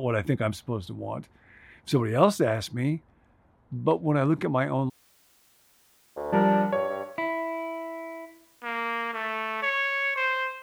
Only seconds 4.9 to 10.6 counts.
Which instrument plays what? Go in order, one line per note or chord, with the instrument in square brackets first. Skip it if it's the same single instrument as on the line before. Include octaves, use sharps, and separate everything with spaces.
[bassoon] D2
[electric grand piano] F3 G3 A#4 [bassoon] D4
[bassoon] G2 [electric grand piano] C#5
[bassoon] G2
[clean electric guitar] E4
[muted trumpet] A#3
A3
C#5
C5